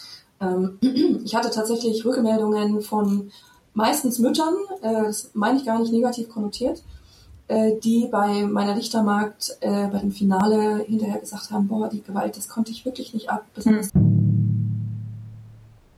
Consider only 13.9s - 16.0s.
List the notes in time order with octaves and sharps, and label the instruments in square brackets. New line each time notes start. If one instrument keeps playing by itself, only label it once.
[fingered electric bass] A2 D3 D#3 F#3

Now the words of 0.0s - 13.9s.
Ähm, ich hatte tatsächlich Rückmeldungen von meistens Müttern, äh, das meine ich gar nicht negativ konnotiert, äh, die bei meiner Lichtermarkt äh, bei dem Finale hinterher gesagt haben, boah, die Gewalt, das konnte ich wirklich nicht ab, besonders mhm.